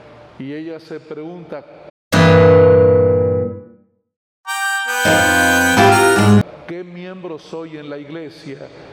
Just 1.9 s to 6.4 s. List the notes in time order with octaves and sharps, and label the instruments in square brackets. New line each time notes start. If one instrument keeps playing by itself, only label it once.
[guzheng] G2 A#2 E3 A#3 D#5
[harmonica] G5 A#5 D6
B3 G5
[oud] F2 F3 D#4
[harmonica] E3 G#3 [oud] E4 F4 G4
[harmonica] B3 A#5 F6
[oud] G#2 G#3 [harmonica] D4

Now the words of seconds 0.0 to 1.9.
Y ella se pregunta,